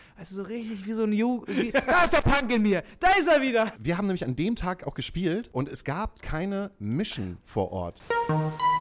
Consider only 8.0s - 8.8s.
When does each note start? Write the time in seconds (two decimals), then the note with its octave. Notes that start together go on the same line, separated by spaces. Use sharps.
8.10 A#4
8.29 D#3
8.60 B5